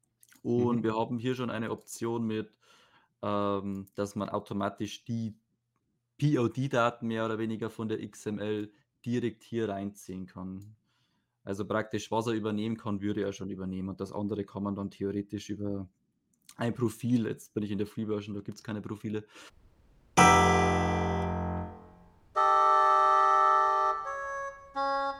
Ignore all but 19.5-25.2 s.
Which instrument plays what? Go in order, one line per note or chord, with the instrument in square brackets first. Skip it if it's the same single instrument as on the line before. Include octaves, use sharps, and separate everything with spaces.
[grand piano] F1 A#5 E6 [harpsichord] D3 G4 B4
[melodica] G4 A4 D#5
C#5
C#4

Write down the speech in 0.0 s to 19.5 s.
und mhm. wir haben hier schon eine Option mit, ähm, dass man automatisch die POD-Daten mehr oder weniger von der XML direkt hier reinziehen kann. Also praktisch, was er übernehmen kann, würde er schon übernehmen und das andere kann man dann theoretisch über ein Profil, jetzt bin ich in der Free-Version, da gibt es keine Profile,